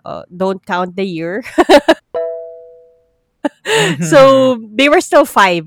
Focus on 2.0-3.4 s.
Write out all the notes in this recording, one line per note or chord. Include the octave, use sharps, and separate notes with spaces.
B4 E5